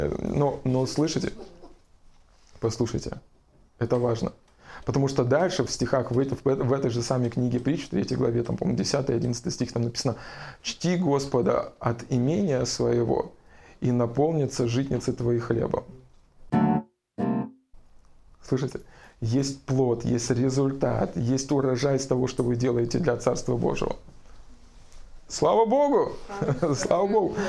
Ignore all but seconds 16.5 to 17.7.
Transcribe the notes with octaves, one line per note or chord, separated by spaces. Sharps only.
D#2 D3 F#3 A3
D2 C3 G3 A#3 D#4